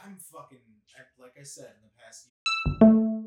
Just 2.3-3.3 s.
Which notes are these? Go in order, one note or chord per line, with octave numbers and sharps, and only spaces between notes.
E6
G1
A3